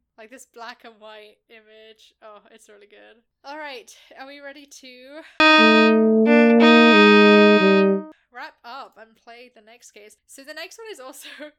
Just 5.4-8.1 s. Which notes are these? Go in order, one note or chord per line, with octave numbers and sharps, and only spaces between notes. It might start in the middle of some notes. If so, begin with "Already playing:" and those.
Already playing: D#4
A3
A#3 D4
D#4
G#3
G3